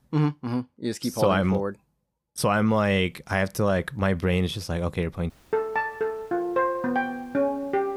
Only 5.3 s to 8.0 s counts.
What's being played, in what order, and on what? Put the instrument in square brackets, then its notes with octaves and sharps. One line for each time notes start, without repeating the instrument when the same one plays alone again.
[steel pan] A4
A5
A4
F4
C5
B3
G5
C#4
G4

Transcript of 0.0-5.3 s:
Mm-hmm, mm-hmm. You just keep So holding I'm- forward. So I'm like, I have to like, my brain is just like, okay, you're playing